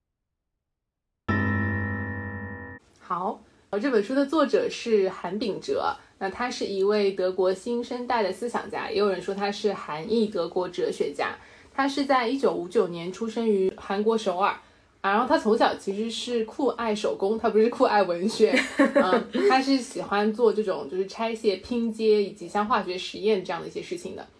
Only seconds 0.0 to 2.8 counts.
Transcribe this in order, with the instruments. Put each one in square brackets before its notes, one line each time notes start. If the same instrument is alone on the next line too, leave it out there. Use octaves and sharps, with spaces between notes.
[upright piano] F1 E6 [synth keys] G2 [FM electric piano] G#3 A3 E4 [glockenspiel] A6 A#6